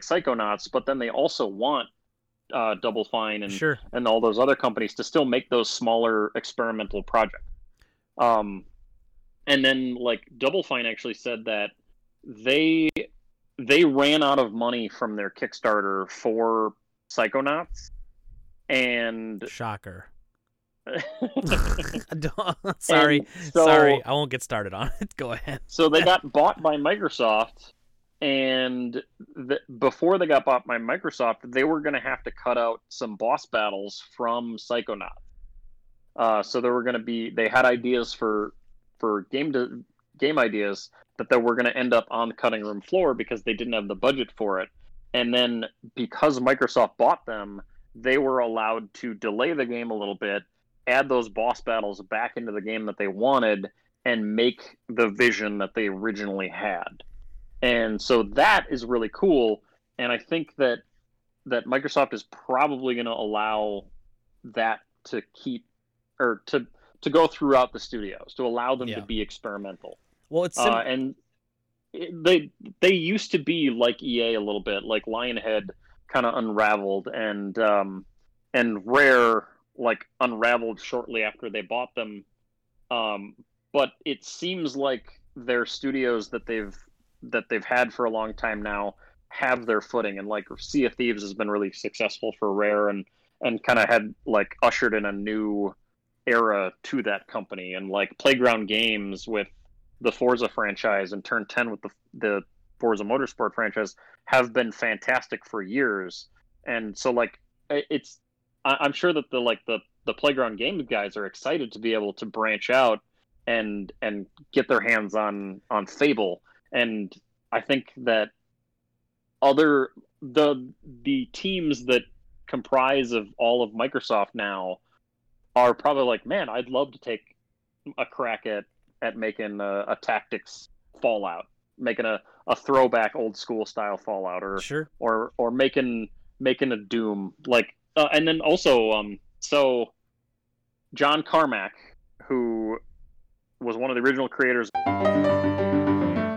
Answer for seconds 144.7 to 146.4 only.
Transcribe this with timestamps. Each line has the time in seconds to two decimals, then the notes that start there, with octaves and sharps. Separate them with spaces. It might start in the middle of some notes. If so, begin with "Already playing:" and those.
144.75 G5
144.86 G2 F5
145.00 G3 D#5
145.15 D3
145.24 G2 D5
145.44 G2
145.58 G3
145.72 D3
145.87 G2
146.01 F2
146.16 A3